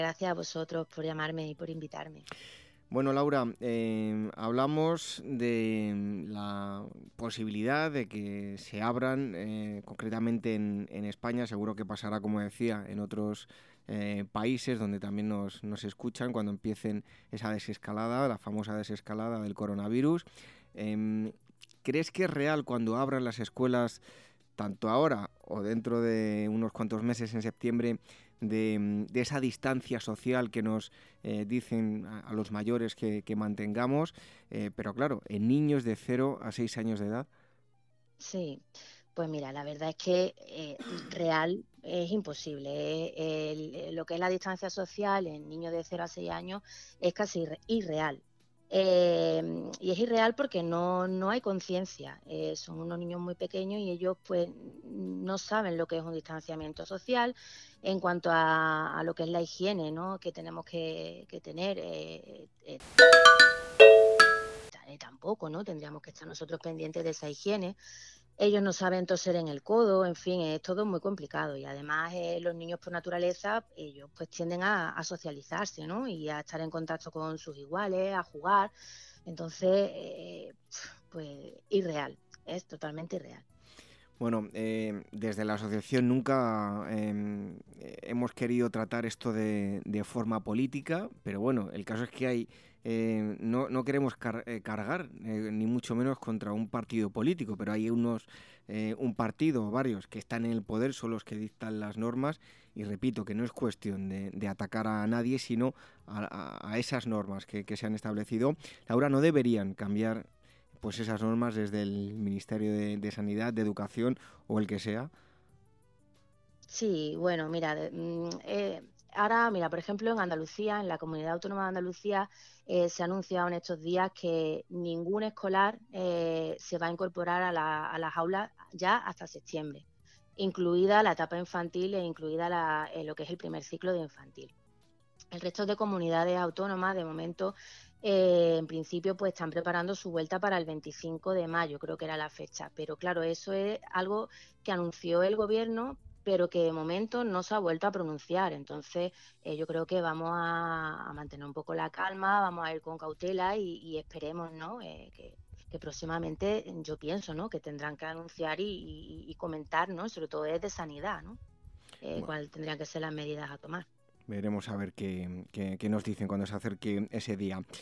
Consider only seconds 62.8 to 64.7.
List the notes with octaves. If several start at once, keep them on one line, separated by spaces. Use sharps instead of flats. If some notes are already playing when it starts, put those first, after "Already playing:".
B4 E5 F#6 A6
E6 G#6
D6 F#6
F#6 A6
A4 C#5 E5
E6 G#6